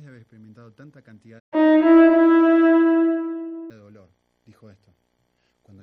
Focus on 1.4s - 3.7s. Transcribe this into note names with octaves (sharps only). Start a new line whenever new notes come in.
D#4
E4
E4